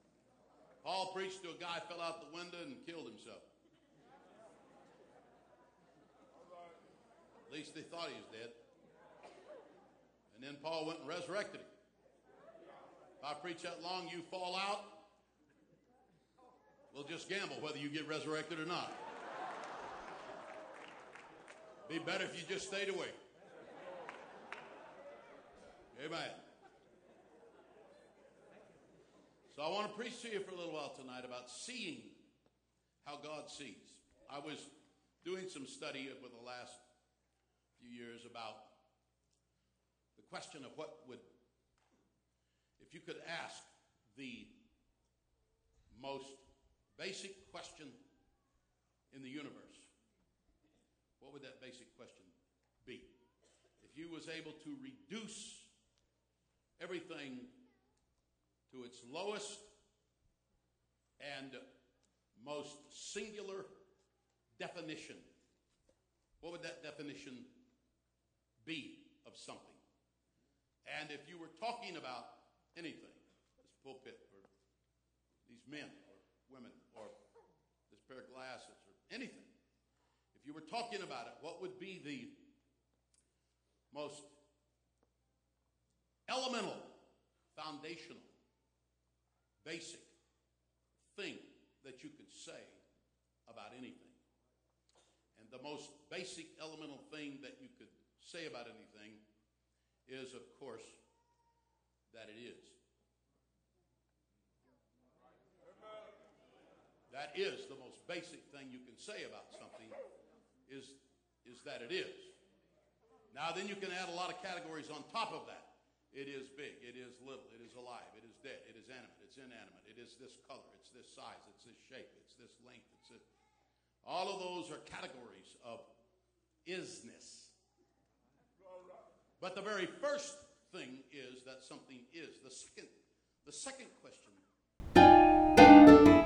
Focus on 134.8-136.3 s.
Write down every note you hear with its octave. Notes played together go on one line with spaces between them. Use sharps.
D#4 F4 D5 G5 G#5
G#3 D4 D#4 B4 F5 G5
D4 A4
E4 G#4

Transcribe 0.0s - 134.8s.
Paul preached to a guy fell out the window and killed himself. At least they thought he was dead. And then Paul went and resurrected him. If I preach that long, you fall out, we'll just gamble whether you get resurrected or not. Be better if you just stayed away. Amen. So I want to preach to you for a little while tonight about seeing how God sees. I was doing some study over the last few years about the question of what would, if you could ask the most basic question in the universe, what would that basic question be? If you was able to reduce everything to its lowest and most singular definition, what would that definition be of something? And if you were talking about anything, this pulpit or these men or women or this pair of glasses or anything, if you were talking about it, what would be the most elemental, foundational, basic thing that you could say about anything? And the most basic, elemental thing that you could say about anything is, of course, that it is. That is the most basic thing you can say about something is, is that it is. Now, then you can add a lot of categories on top of that. It is big, it is little, it is alive, it is dead, it is animate, it's inanimate, it is this color, it's this size, it's this shape, it's this length, it's this. All of those are categories of isness. But the very first thing is that something is. The second, the second question,